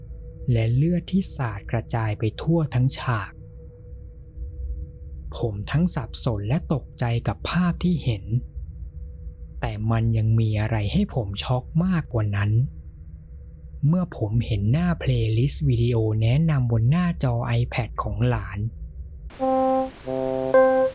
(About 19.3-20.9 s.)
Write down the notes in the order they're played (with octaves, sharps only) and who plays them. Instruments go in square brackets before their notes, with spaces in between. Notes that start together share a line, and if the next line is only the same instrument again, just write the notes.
[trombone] C4
C3
[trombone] C4 [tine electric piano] C5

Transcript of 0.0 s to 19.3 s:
และเลือดที่สาดกระจายไปทั่วทั้งฉากผมทั้งสับสนและตกใจกับภาพที่เห็นแต่มันยังมีอะไรให้ผมช็อกมากกว่านั้น เมื่อผมเห็นหน้า playlist วิดีโอแนะนำบนหน้าจอ iPad ของหลาน